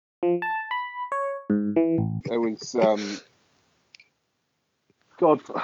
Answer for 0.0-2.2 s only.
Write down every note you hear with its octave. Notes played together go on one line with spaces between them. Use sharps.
F3
A5
B5
C#5
G#2
E3
A1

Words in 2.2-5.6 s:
it was. Um, God,